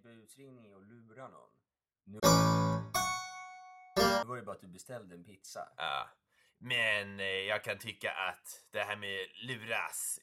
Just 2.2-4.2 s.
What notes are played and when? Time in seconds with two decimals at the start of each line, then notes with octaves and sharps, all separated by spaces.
2.23 A1 C#4 B4 D6
2.95 F#5 C#6
3.97 G3 A#3